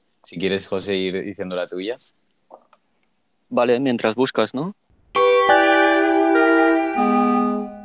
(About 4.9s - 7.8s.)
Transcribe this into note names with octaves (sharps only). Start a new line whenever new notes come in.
G4 B4 C#6
E4 D5 G5 G#5 F#6
A#4
G#3 B3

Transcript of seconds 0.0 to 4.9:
Si quieres, José, ir diciendo la tuya. Vale, mientras buscas, ¿no?